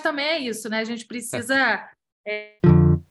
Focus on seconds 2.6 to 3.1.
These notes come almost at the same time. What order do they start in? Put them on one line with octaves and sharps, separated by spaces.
F3 D3 F2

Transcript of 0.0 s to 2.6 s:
também é isso, né? A gente precisa, é,